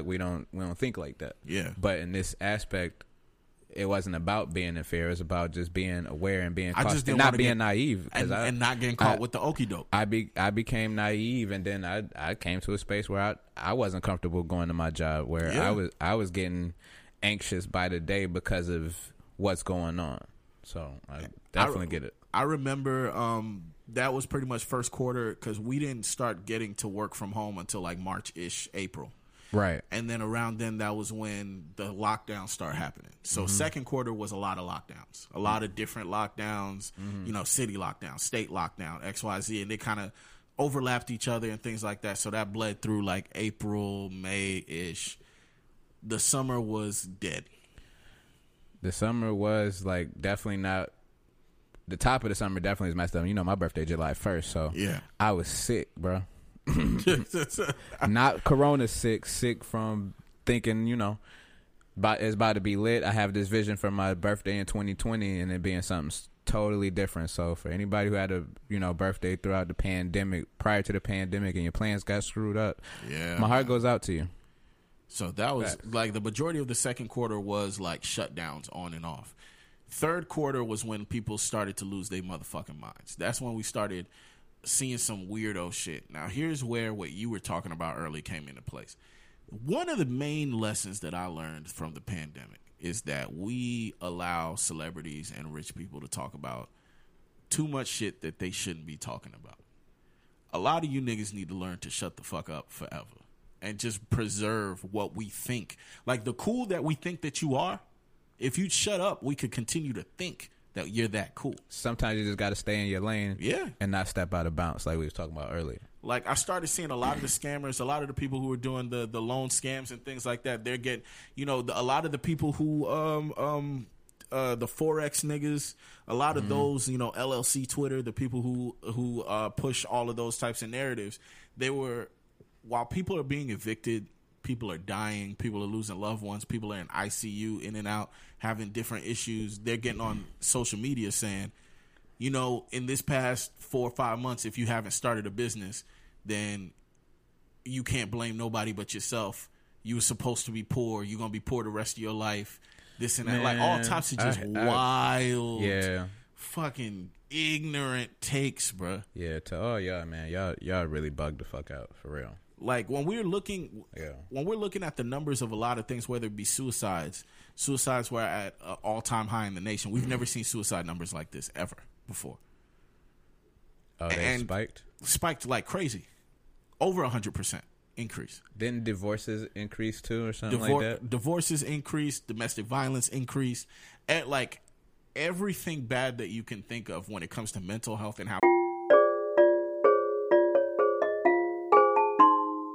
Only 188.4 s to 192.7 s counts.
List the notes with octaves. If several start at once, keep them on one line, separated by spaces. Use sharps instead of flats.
F4 G5
G#4 C5 D5
F4 D5
G#4 C5 C#5
F4 D5
C#5
G#4 C5
D#5
F4 F5
G#4 C5 G#5
A5
D#4 C6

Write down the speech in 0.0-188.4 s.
We don't we don't think like that. Yeah. But in this aspect. It wasn't about being in fear. It was about just being aware and being I cautious just and didn't being get- naive. And, I- and not getting caught I- with the okey doke. I be I became naive, and then I I came to a space where I I wasn't comfortable going to my job, where Yeah. I was I was getting anxious by the day because of what's going on. So I definitely I, get it. I remember um, that was pretty much first quarter because we didn't start getting to work from home until like March ish, April. Right. And then around then, that was when the lockdowns start happening. So mm-hmm. second quarter was a lot of lockdowns, a lot of different lockdowns. Mm-hmm. You know, city lockdown, state lockdown, X, Y, Z, and they kind of overlapped each other and things like that. So that bled through like April, May ish. The summer was dead. The summer was like definitely not. The top of the summer definitely is messed up. You know, my birthday July first, so Yeah. I was sick, bro. Not corona sick, sick from thinking, you know, about it's about to be lit. I have this vision for my birthday in 2020 and it being something totally different. So for anybody who had a you know birthday throughout the pandemic, prior to the pandemic, and your plans got screwed up, yeah. my heart goes out to you. So that was like the majority of the second quarter was like shutdowns on and off. Third quarter was when people started to lose their motherfucking minds. That's when we started seeing some weirdo shit. Now, here's where what you were talking about early came into place. One of the main lessons that I learned from the pandemic is that we allow celebrities and rich people to talk about too much shit that they shouldn't be talking about. A lot of you niggas need to learn to shut the fuck up forever and just preserve what we think. Like the cool that we think that you are, if you shut up, we could continue to think that you're that cool. Sometimes you just got to stay in your lane, Yeah. and not step out of bounds like we was talking about earlier. Like I started seeing a lot of the scammers, a lot of the people who were doing the the loan scams and things like that. They're getting, you know, the, a lot of the people who um um uh the forex niggas, a lot of those, you know, LLC Twitter, the people who who uh push all of those types of narratives. They were while people are being evicted, people are dying, people are losing loved ones, people are in ICU, in and out, having different issues. They're getting on social media saying, you know, in this past four or five months, if you haven't started a business, then you can't blame nobody but yourself. You were supposed to be poor. You're gonna be poor the rest of your life. This and that, like all types of just I- I- wild, Yeah, fucking ignorant takes, bruh. yeah. To all y'all, man, y'all y'all really bugged the fuck out for real. Like when we're looking, Yeah. when we're looking at the numbers of a lot of things, whether it be suicides, suicides were at an all time high in the nation. We've never seen suicide numbers like this ever before. Oh, they And- spiked. Spiked like crazy, over hundred percent increase. Didn't divorces increase too, or something Divor- like that? Divorces increased, domestic violence increased, at like everything bad that you can think of when it comes to mental health and how